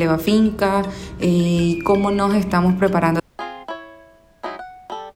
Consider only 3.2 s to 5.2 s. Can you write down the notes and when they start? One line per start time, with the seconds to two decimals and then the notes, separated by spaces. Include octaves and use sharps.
3.39 C4 F4 G#4
3.68 E4 C#5
4.43 F#3 G#3 D#4 E4
4.59 F#5
4.90 G3 A4